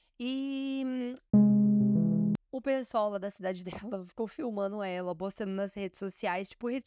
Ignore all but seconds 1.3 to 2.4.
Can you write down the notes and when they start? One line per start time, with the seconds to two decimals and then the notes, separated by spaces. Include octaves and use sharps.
1.33 C3 G#3
1.49 C3
1.65 C3
1.80 C3
1.95 E3
2.11 E3